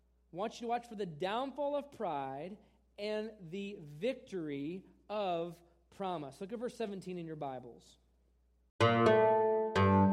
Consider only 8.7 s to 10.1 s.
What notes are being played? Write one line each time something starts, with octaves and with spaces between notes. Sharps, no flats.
A#2
A3
G2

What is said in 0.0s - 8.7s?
I want you to watch for the downfall of pride and the victory of promise. Look at verse 17 in your Bibles.